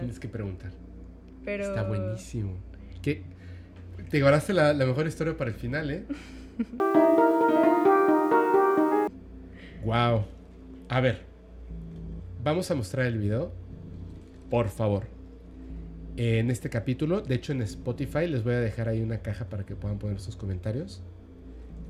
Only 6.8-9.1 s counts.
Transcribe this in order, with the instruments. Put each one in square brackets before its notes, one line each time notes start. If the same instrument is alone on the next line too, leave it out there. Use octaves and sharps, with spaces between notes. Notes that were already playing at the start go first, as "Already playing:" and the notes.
Already playing: [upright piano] E4 [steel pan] G4
[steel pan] D#4 [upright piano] E4
[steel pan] A#4
A#4
[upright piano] D#4
E4
[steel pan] D#4 [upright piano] F4
[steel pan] G4
D#4
[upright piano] F#4 [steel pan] A#4
[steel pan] G4
D#4
[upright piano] G#4